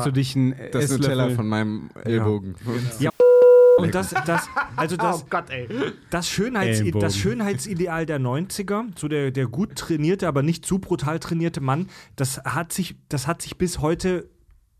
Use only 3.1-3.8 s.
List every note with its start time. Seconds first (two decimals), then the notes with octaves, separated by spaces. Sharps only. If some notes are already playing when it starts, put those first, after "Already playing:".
3.20 B4
3.42 B4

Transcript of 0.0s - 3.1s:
du dich ein Das Esslöffel- Nutella von meinem Ellbogen. Ja,